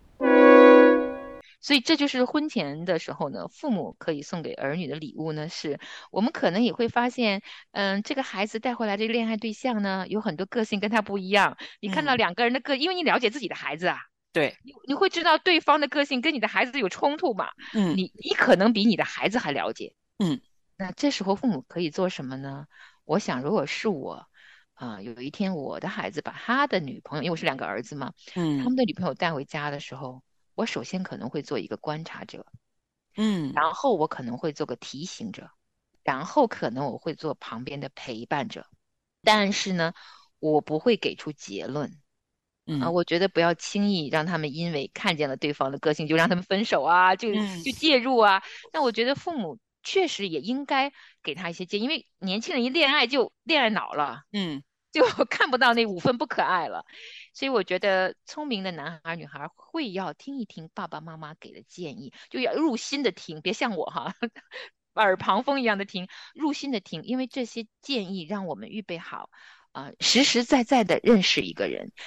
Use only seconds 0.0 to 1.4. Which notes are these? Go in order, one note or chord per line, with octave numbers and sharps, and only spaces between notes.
C4 D#4 F4 B4 C#5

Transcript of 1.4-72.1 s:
所以这就是婚前的时候呢，父母可以送给儿女的礼物呢，是我们可能也会发现，嗯，这个孩子带回来这个恋爱对象呢，有很多个性跟他不一样。你看到嗯两个人的个，因为你了解自己的孩子啊，对，你你会知道对方的个性跟你的孩子有冲突嘛？嗯你你可能比你的孩子还了解。嗯，那这时候父母可以做什么呢？我想，如果是我，啊、有一天我的孩子把他的女朋友，因为我是两个儿子嘛，嗯他嗯们的女朋友带回家的时候，我首先可能会做一个观察者，嗯然后我可能会做个提醒者，然后可能我会做旁边的陪伴者，但是呢，我不会给出结论。啊，嗯我觉得不要轻易让他们因为看见了对方的个性就让他们分手啊，就嗯就介入啊。那我觉得父母确实也应该给他一些建议，因为年轻人一恋爱就恋爱脑了，嗯就 看不到那五分不可爱了。所以我觉得聪明的男孩儿女孩儿会要听一听爸爸妈妈给的建议，就要入心的听，别像我哈，耳旁风一样的听，入心的听，因为这些建议让我们预备好。啊、实实在在的认识一个人，